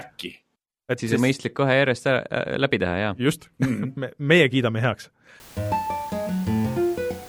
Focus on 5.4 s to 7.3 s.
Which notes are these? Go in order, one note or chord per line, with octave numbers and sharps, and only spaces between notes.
G#2
A5
D5
G#3
F#3
A2
C3
F4
B4
F#5